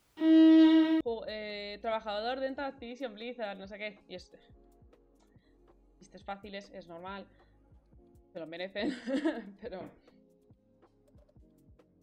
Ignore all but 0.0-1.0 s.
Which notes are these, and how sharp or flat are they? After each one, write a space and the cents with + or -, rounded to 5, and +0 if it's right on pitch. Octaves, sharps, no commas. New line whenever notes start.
D#4 +45